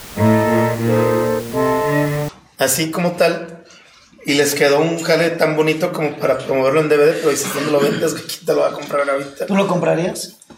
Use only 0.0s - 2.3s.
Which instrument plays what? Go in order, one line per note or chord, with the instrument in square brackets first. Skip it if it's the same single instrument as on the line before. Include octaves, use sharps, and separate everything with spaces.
[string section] A2 [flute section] A4 D#5 A#5
[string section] A#2
[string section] A#2 [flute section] D#4 A4 C5
[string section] C3 [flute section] A4 D#5 A5 C6
[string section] D3